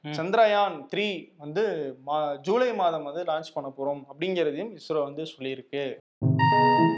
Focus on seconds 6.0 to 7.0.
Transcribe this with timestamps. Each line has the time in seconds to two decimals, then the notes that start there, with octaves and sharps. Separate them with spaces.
6.22 A2 C3 D#3
6.40 A#5
6.52 B3 G#4 D#5
6.78 E3 A3 E4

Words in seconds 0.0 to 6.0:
சந்திரயான் த்ரீ வந்து மா- ஜூலை மாதம் வந்து லான்ச் பண்ண போறோம் அப்படிங்கிறதையும் இஸ்ரோ வந்து சொல்லியிருக்கு.